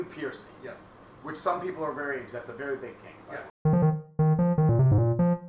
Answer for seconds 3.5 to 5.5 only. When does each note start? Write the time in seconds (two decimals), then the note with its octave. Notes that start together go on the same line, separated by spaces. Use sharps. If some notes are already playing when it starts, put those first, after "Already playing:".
3.65 D#3
3.73 F3
3.82 D#3
4.19 D#3
4.39 F3
4.58 D#3
4.69 A#2
4.79 C3
4.91 G#2
4.98 A#2
5.19 F3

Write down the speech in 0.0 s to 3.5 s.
piercing. Yes. which some people are very into. That's a very big kink, by Yes.